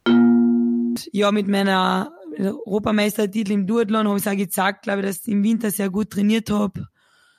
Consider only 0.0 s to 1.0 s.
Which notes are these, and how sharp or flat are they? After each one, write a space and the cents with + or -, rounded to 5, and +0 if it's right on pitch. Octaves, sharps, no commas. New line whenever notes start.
A#3 +40 F4 +0